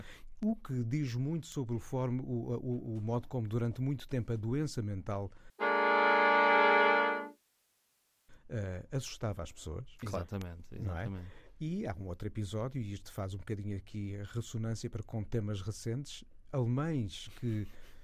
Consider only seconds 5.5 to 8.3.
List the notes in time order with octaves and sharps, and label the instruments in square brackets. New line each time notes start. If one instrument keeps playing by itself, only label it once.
[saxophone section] G#3 A#3 D4 F4 G#4 A4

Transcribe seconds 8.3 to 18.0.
eh, assustava as pessoas. Exatamente, Não é? exatamente. E há um outro episódio, e isto faz um bocadinho aqui a ressonância para com temas recentes, alemães que